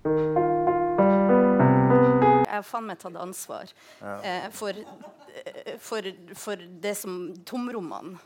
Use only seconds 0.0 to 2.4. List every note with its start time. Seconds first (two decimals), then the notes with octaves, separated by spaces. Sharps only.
0.05 D#3
0.36 F4
0.67 F4
0.98 G3
1.29 B3
1.59 C3
1.90 B3
2.22 G#4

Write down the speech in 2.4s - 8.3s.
Jeg har faen meg tatt ansvar eh, for, eh, for, for det som tomrommene.